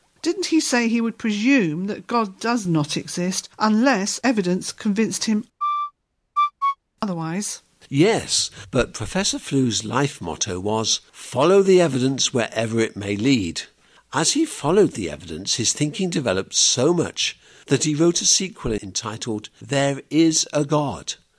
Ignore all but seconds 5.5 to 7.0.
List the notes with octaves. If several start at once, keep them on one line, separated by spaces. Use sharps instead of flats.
D6
D6
C#6